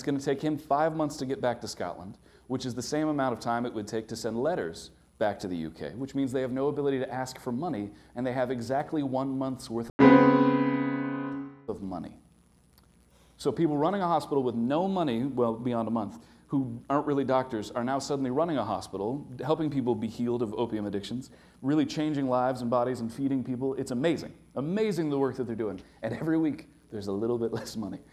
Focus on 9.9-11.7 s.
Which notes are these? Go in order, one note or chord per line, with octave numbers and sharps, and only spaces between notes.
C#3 G#3 B3 C4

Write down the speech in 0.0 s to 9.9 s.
going to take him five months to get back to Scotland, which is the same amount of time it would take to send letters back to the UK, which means they have no ability to ask for money, and they have exactly one month's worth